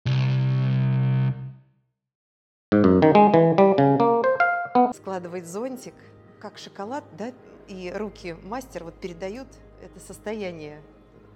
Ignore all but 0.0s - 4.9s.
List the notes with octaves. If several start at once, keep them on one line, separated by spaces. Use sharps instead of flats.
C2
G#2
F#2
D#3
G#3
E3
G3
C#3
A#3
C5
F5
B3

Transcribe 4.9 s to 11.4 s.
складывает зонтик, как шоколад, да, и руки мастер вот передают это состояние